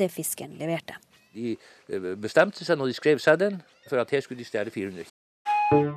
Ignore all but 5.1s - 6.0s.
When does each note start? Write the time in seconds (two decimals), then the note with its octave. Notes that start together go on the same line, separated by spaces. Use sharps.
5.46 G#5
5.71 D3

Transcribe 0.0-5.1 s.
det fisken leverte. De eh, bestemte seg når de skrev seddelen for at her skulle de stjele 400